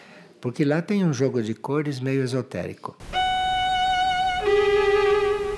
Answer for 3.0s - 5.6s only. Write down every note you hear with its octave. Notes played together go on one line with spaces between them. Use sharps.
F#5
G4 G#4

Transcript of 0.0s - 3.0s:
Porque lá tem um jogo de cores meio esotérico.